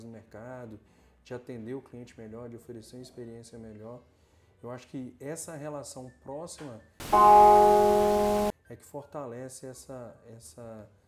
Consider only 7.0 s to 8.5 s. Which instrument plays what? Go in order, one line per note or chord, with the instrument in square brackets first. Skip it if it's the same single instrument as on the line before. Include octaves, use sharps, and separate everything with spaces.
[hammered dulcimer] G#3 F#4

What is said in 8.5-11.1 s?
é que fortalece essa, essa